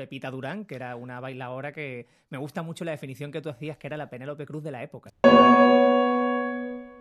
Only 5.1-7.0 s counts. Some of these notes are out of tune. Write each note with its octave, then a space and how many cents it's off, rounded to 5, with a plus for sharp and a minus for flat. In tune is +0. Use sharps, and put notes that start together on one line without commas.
B3 +0 C#5 +0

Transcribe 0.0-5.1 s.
Pepita Durán, que era una bailadora que me gusta mucho la definición que tú hacías, que era la Penélope Cruz de la época.